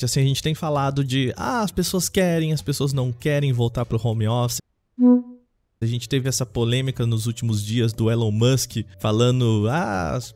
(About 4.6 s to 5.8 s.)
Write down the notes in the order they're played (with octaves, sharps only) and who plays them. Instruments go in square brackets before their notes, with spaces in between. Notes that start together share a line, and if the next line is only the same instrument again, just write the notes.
[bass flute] B3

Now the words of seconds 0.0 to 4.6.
Assim, a gente tem falado de ah, as pessoas querem, as pessoas não querem voltar para o home office.